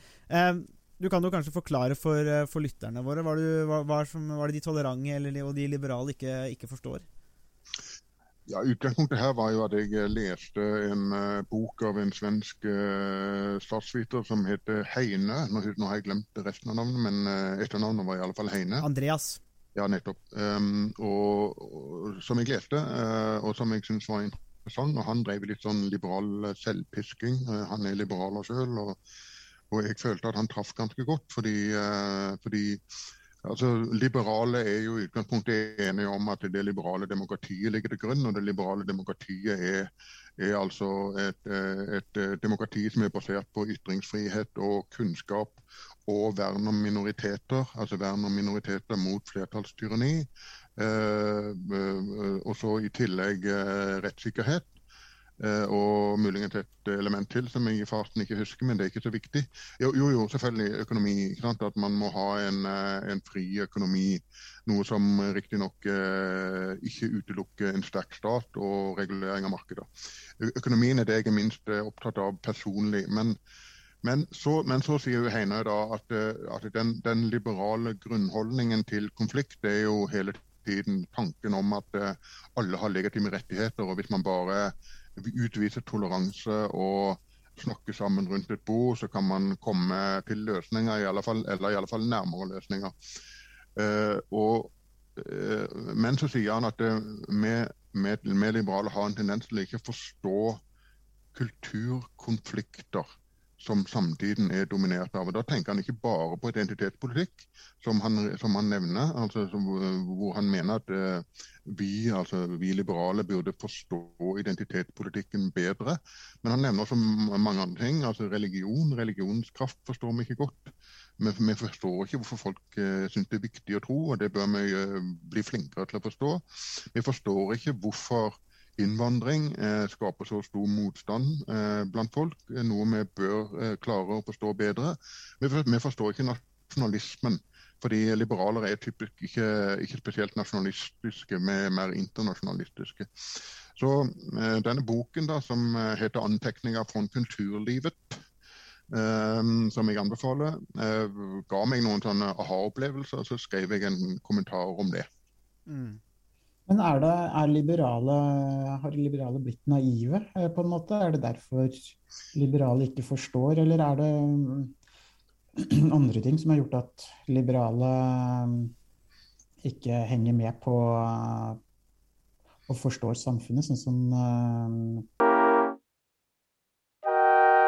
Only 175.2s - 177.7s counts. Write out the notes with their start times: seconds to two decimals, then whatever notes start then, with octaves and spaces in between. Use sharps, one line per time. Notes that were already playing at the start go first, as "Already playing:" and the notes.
Already playing: A#3 C#4 E4 G4 A#4
177.05 F#4 A#4 D#5 G5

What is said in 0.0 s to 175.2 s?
Eh, du kan jo kanskje forklare for, eh, for lytterne våre hva, du, hva, hva, som, hva de tolerante og de liberale ikke, ikke forstår? Ja, Utgangspunktet her var jo at jeg eh, leste en uh, bok av en svensk uh, statsviter som heter Heine. Nå, nå, har jeg glemt resten av navnet, men uh, etternavnet var i alle fall Heine. Andreas. Ja, nettopp. Um, og, og, Som jeg leste, uh, og som jeg syntes var interessant. og Han drev litt sånn liberal selvpisking. han er liberaler sjøl, og, og, jeg følte at han traff ganske godt. fordi, fordi Altså, Liberale er jo i utgangspunktet enige om at det liberale demokratiet ligger til grunn. og Det liberale demokratiet er, er altså et, et, demokrati som er basert på ytringsfrihet og kunnskap og vern om minoriteter. Altså vern om minoriteter mot flertallstyranni. Eh, eh og så i tillegg eh, rettssikkerhet. Eh, og muligens et element til som jeg i farten ikke husker, men det er ikke så viktig. Jo, jo, jo selvfølgelig økonomi. At man må ha en, eh, en fri økonomi. Noe som riktignok eh, ikke utelukker en sterk stat og regulering av markeder. Økonomien er det jeg er minst eh, opptatt av personlig. men men så, men så, sier da at, at den, den, liberale grunnholdningen til konflikt er jo hele tiden tanken om at alle har legitime rettigheter. og Hvis man bare utviser toleranse og snakke sammen rundt et bord, så kan man komme til løsninger, i alle fall, eller i alle fall nærmere løsninger. Uh, og, uh, men så sier han at vi, vi liberale har en tendens til å ikke forstå kulturkonflikter som samtiden er dominert av. Og Da tenker han ikke bare på identitetspolitikk, som han, som han nevner, altså som, hvor han mener at uh, vi, altså, vi, liberale burde forstå identitetspolitikken bedre. Men han nevner også mange andre ting. altså Religion, religionskraft forstår vi ikke godt. Men vi forstår ikke hvorfor folk uh, syns det er viktig å tro, og det bør vi uh, bli flinkere til å forstå. Vi forstår ikke hvorfor innvandring eh, skaper så stor motstand eh, blant folk, noe vi bør eh, klare å forstå bedre. Vi, forstår ikke nasjonalismen. Fordi liberalere er typisk ikke, ikke spesielt nasjonalistiske, er mer internasjonalistiske. Så eh, denne boken, da, som heter 'Antekninger fra kulturlivet', Um, som jeg anbefaler, uh, ga meg noen sånne aha-opplevelser. Så skrev jeg en kommentar om det. Mm. Men er, det, er liberale, har liberale blitt naive, eh, på en måte? Er det derfor liberale ikke forstår, eller er det mm, andre ting som har gjort at liberale mm, ikke henger med på og forstår samfunnet sånn som, mm,